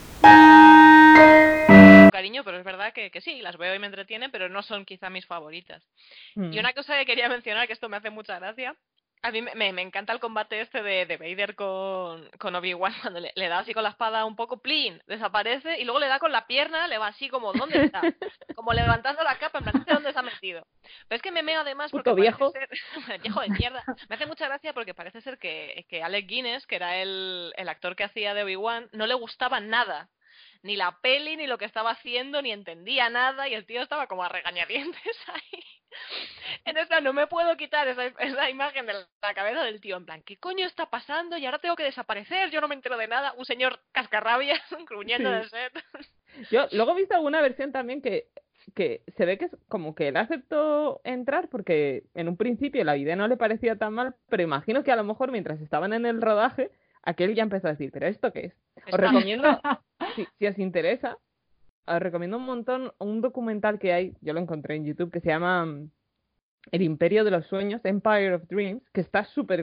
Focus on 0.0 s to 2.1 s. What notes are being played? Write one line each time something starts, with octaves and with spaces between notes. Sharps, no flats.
D#4 G#5
D#5 C7
G2 E5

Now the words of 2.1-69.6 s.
cariño, pero es verdad que, que sí, las veo y me entretienen, pero no son quizá mis favoritas. Mm. Y una cosa que quería mencionar, que esto me hace mucha gracia, a mí me, encanta el combate este de, de Vader con, con Obi-Wan, cuando le, le da así con la espada un poco, plin, desaparece, y luego le da con la pierna, le va así como, ¿dónde está? Como levantando la capa, en plan, dónde se ha metido. Pero es que me meo además porque parece viejo. ser- viejo de mierda. Me hace mucha gracia porque parece ser que, que Alec Guinness, que era el, el actor que hacía de Obi-Wan, no le gustaba nada. Ni la peli, ni lo que estaba haciendo, ni entendía nada, y el tío estaba como a regañadientes ahí. En esta no me puedo quitar esa, esa imagen de la cabeza del tío, en plan, ¿qué coño está pasando? Y ahora tengo que desaparecer, yo no me entero de nada. Un señor cascarrabias gruñendo Sí. del set. Yo luego he visto alguna versión también que, que se ve que es como que él aceptó entrar porque en un principio la idea no le parecía tan mal, pero imagino que a lo mejor mientras estaban en el rodaje, aquel ya empezó a decir, ¿pero esto qué es? Os recomiendo, si, si os interesa, os recomiendo un montón un documental que hay, yo lo encontré en YouTube, que se llama mm, El Imperio de los Sueños, Empire of Dreams, que está súper